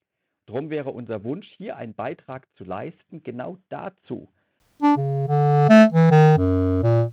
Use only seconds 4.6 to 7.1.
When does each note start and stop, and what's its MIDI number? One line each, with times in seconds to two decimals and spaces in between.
4.83 4.94 62
4.97 5.28 49
5.28 5.67 50
5.70 5.84 57
5.93 6.11 52
6.11 6.38 51
6.38 6.80 42
6.83 7.03 46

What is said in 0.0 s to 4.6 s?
Drum wäre unser Wunsch, hier einen Beitrag zu leisten, genau dazu,